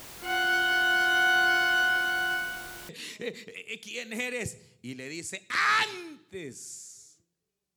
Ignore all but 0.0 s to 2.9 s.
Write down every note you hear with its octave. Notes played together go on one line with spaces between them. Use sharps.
F4 F#5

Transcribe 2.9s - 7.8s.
Eh, eh, eh, ¿Quién eres? Y le dice, antes